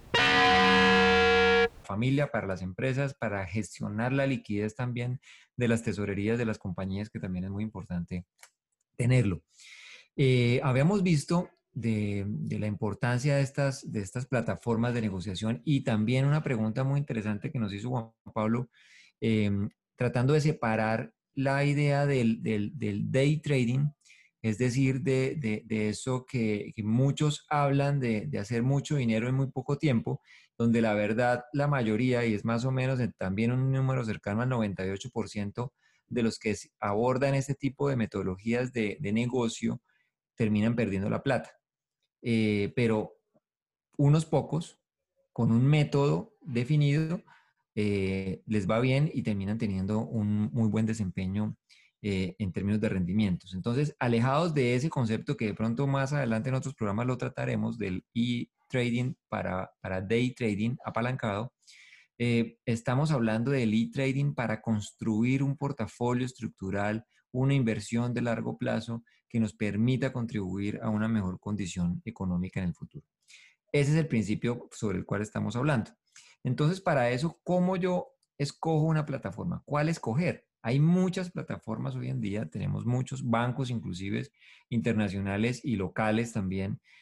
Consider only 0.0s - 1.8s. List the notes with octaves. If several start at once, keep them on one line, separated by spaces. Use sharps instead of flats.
A#4 F#5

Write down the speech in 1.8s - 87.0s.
familia, para las empresas, para gestionar la liquidez también de las tesorerías de las compañías, que también es muy importante tenerlo. Eh, habíamos visto de, la importancia de estas, de estas plataformas de negociación y también una pregunta muy interesante que nos hizo Juan Pablo, em, tratando de separar la idea del, day trading, es decir, de, eso que, muchos hablan de, hacer mucho dinero en muy poco tiempo, donde la verdad la mayoría, y es más o menos también un número cercano al 98% de los que abordan este tipo de metodologías de negocio, terminan perdiendo la plata. Eh, pero unos pocos, con un método definido, eh, les va bien y terminan teniendo un muy buen desempeño eh, en términos de rendimientos. Entonces, alejados de ese concepto que de pronto más adelante en otros programas lo trataremos, del e-trading para, para day trading apalancado, estamos hablando del e-trading para construir un portafolio estructural una inversión de largo plazo que nos permita contribuir a una mejor condición económica en el futuro. Ese es el principio sobre el cual estamos hablando. Entonces, para eso, ¿cómo yo escojo una plataforma? ¿Cuál escoger? Hay muchas plataformas hoy en día, tenemos muchos bancos, inclusive internacionales y locales también,